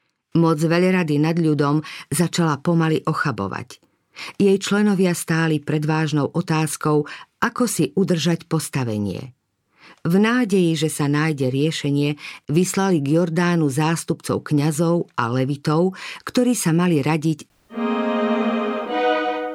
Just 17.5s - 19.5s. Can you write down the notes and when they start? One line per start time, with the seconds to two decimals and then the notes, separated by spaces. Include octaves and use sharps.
17.74 A3 A#3 C4 G#4 D#5
18.89 D#4 B4 D#5 F#5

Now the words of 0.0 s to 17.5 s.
Moc veľrady nad ľudom začala pomaly ochabovať. Jej členovia stáli pred vážnou otázkou, ako si udržať postavenie. V nádeji, že sa nájde riešenie, vyslali k Jordánu zástupcov kňazov a levitov, ktorí sa mali radiť